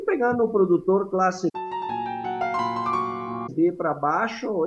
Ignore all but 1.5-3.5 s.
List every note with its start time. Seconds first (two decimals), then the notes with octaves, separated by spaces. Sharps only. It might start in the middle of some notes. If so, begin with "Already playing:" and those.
1.54 F#3 A5
1.71 A#5
1.82 A5
1.89 A#2 G#5
2.06 G5
2.23 F#3 F#5
2.41 F5
2.54 C6
2.58 A#2 B5
2.76 C6
2.86 D6
2.93 F#3 C#6
3.27 A#2